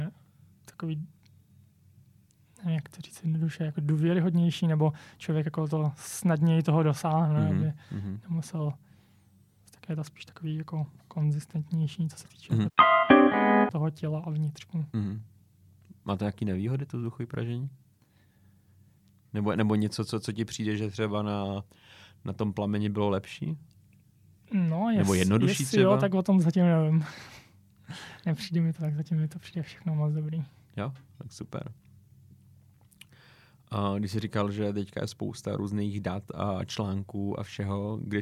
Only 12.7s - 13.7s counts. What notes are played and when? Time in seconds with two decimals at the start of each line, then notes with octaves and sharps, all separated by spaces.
12.79 E5 F5 C6 D#6
13.10 C4 D4 G4 C#5
13.32 G#3 B3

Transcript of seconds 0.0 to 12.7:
je takový nevím, jak to říct jednoduše, jako důvěryhodnější, nebo člověk jako to snadněji toho dosáhne, mm-hmm. aby mm-hmm. nemusel tak je to spíš takový jako konzistentnější, co se týče mm-hmm.